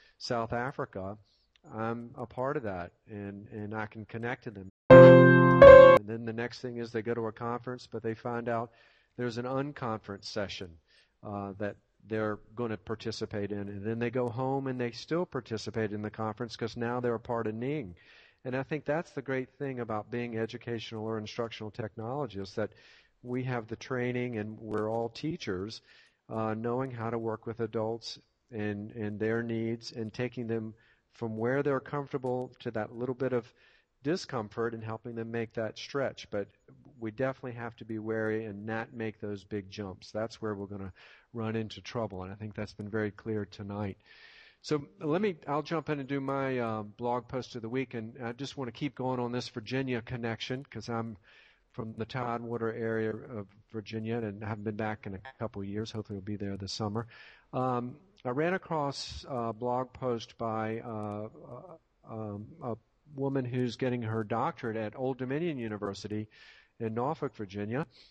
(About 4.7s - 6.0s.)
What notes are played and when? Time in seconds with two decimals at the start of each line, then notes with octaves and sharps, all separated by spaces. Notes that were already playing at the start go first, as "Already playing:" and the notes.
4.90 C3 F3 C5
5.62 C#5
5.67 C5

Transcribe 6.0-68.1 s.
And then the next thing is they go to a conference, but they find out there's an unconference session, uh, that they're going to participate in. And then they go home and they still participate in the conference because now they're a part of Ning. And I think that's the great thing about being educational or instructional technologists that we have the training and we're all teachers, uh, knowing how to work with adults and, and their needs and taking them from where they're comfortable to that little bit of discomfort and helping them make that stretch. But we definitely have to be wary and not make those big jumps. That's where we're going to run into trouble. And I think that's been very clear tonight. So let me, I'll jump in and do my uh, blog post of the week. And I just want to keep going on this Virginia connection because I'm from the Tidewater area of Virginia and haven't been back in a couple of years. Hopefully, we'll be there this summer. Um, I ran across a blog post by uh, uh, um, a woman who's getting her doctorate at Old Dominion University in Norfolk, Virginia,